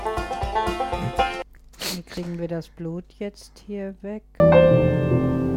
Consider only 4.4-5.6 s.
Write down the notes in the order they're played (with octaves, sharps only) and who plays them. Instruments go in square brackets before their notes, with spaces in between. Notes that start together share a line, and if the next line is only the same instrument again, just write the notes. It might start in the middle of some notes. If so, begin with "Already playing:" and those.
Already playing: [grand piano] E2 G3 [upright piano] D5
[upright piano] C5
[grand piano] F1
C3